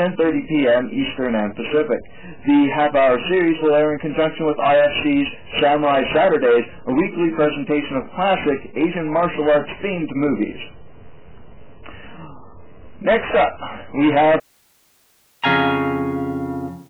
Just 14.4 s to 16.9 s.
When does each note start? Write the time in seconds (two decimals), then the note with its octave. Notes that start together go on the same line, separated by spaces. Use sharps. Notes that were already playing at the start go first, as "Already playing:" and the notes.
15.44 F2 C#3 F5 G#5 A#5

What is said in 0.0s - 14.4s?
10.30 p.m. Eastern and Pacific. The half-hour series will air in conjunction with IFC's Samurai Saturdays, a weekly presentation of classic Asian martial arts themed movies. Next up, we have